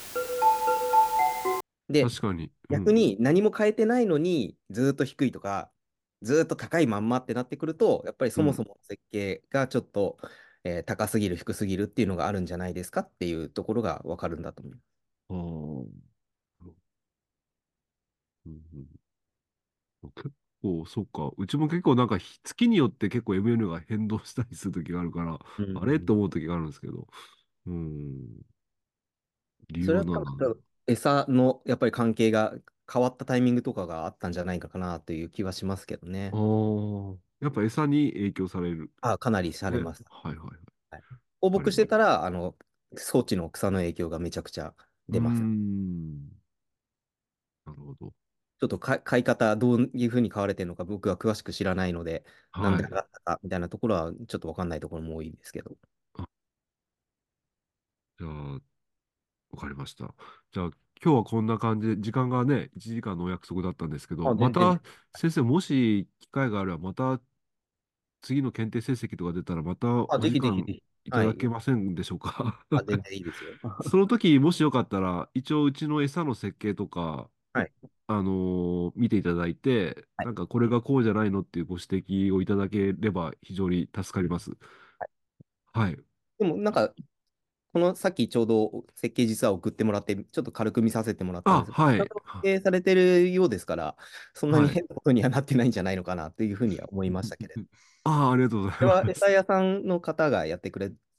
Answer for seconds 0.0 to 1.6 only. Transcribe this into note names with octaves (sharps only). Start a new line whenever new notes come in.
B4
A5
B4
A5
F#5
F#4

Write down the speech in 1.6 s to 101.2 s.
で、確かに。うん逆、に何も変えてないのに、ずーっと低いとか、ずーっと高いまんまってなってくると、やっぱりそもそもの設計がちょっと、えー高すぎる、低すぎるっていうのがあるんじゃないですかっていうところがわかるんだと思います。あーうんうん、結構、そっか。うちも結構なんかひ月によって結構 MN が変動したりする時があるから、あれと思う時があるんですけど。うん。理由それはは何なんだろう。餌のやっぱり関係が変わったタイミングとかがあったんじゃないかなという気はしますけどね。ああ、やっぱ餌に影響される。あ、かなりされます。はいはいはい。放牧してたら、あの、装置の草の影響がめちゃくちゃ出ます。なるほど。ちょっとか買い方、どういうふうに買われてるのか僕は詳しく知らないので、なんはいで上。がったかみたいなところはちょっとわかんないところも多いですけど。じゃあ、わかりました。じゃあ、今日はこんな感じで、時間がね、1時間のお約束だったんですけど、あまた、先生、もし機会があれば、また、次の検定成績とか出たら、またおあ、ぜひぜひ。いただけませんでしょうか？あ、全然いいですよ。その時、もしよかったら、一応、うちの餌の設計とか、はいあのー見ていただいて、はいなんかこれがこうじゃないのっていうご指摘をいただければ非常に助かります。はい。でもなんか、このさっきちょうど設計実は送ってもらって、ちょっと軽く見させてもらったんあ、ですけど、はい設計されてるようですから、そんなにはい変なことにはなってないんじゃないのかなというふうには思いましたけれど。ああ、ありがとうござこれはいます。餌屋さんの方がやってくれ